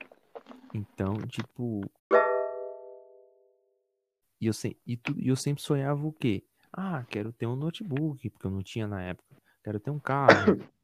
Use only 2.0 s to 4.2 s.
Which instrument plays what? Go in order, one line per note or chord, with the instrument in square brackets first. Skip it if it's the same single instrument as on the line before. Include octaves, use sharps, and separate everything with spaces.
[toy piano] G4 G#4 B4 D#5 E5 A5